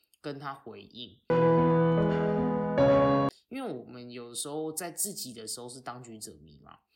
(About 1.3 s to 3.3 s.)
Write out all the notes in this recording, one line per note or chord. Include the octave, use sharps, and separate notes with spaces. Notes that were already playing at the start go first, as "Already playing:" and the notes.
Already playing: B2 E3 B4
B3
G#3
B3
C#3 C#5